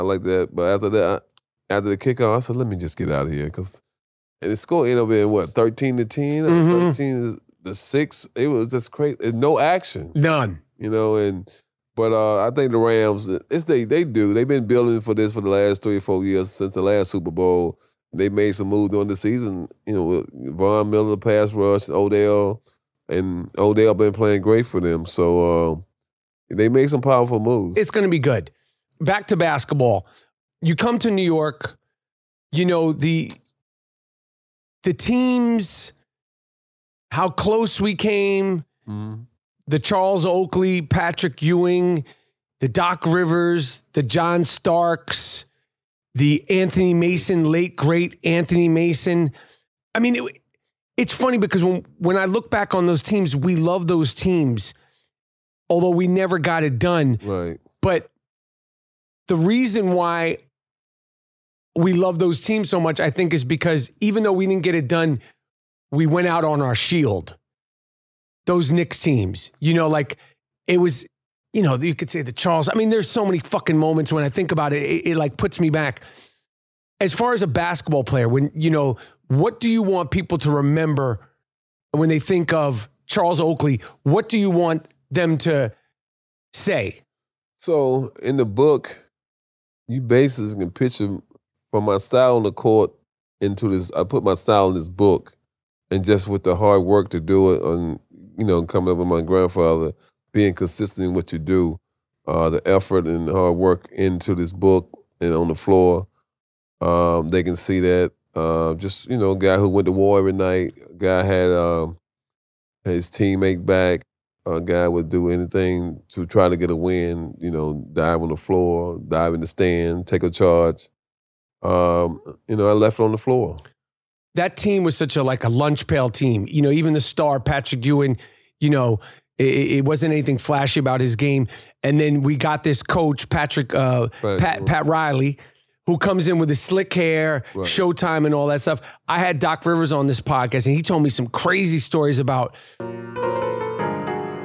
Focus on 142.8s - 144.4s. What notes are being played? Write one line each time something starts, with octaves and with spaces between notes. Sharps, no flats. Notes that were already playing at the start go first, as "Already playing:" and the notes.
Already playing: A#2 F#3
B4
A#2 F#3 A#4 C5
C5
A4 B4
A4 B4
G2 D3 F3 G#3 G#4 A#4
F#4 G#4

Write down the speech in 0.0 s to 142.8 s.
I like that. But after that, I, after the kickoff, I said, let me just get out of here because and the score ended up being what thirteen to 10 or Mhm. thirteen to six. It was just crazy. No action, None. you know. And but uh, I think the Rams, it's they they do. They've been building for this for the last three or four years since the last Super Bowl. They made some moves during the season. You know, with Von Miller, pass rush, Odell, and Odell been playing great for them. So. Uh, they made some powerful moves. It's going to be good. Back to basketball. You come to New York, you know, the the teams how close we came, Mhm. the Charles Oakley, Patrick Ewing, the Doc Rivers, the John Starks, the Anthony Mason, late great Anthony Mason. I mean, it, it's funny because when when I look back on those teams, we love those teams, although we never got it done. Right. But the reason why we love those teams so much, I think, is because even though we didn't get it done, we went out on our shield. Those Knicks teams, you know, like it was, you know, you could say the Charles. I mean, there's so many fucking moments when I think about it, it, it like puts me back. As far as a basketball player, when, you know, what do you want people to remember when they think of Charles Oakley? What do you want them to say? So in the book, you basically can picture from my style on the court into this. I put my style in this book, and just with the hard work to do it, on you know, coming up with my grandfather, being consistent in what you do, uh, the effort and hard work into this book and on the floor, um, they can see that. Uh, just you know, guy who went to war every night, guy had um, his teammate back, a guy would do anything to try to get a win, you know, dive on the floor, dive in the stand, take a charge. Um, you know, I left on the floor. that team was such a like a lunch pail team. You know, even the star Patrick Ewing, you know, it, it wasn't anything flashy about his game. And then we got this coach Patrick uh, Right. Pat Pat Riley, who comes in with his slick hair, Right. Showtime, and all that stuff. I had Doc Rivers on this podcast, and he told me some crazy stories about.